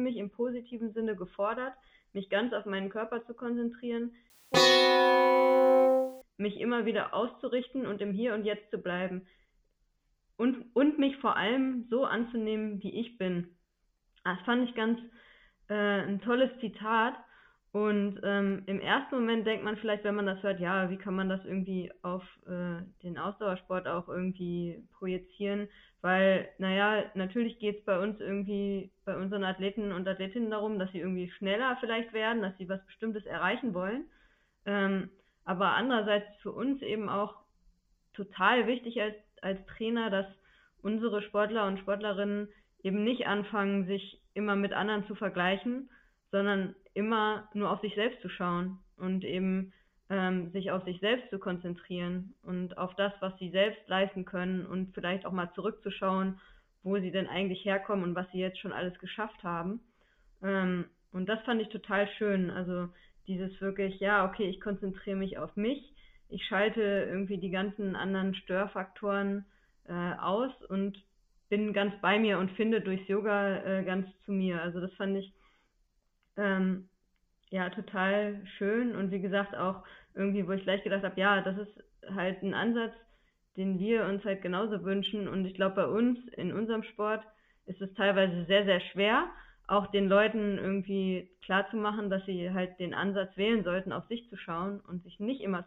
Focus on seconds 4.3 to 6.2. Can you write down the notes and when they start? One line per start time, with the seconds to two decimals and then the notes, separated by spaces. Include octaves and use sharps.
4.54 B3 C4 F#4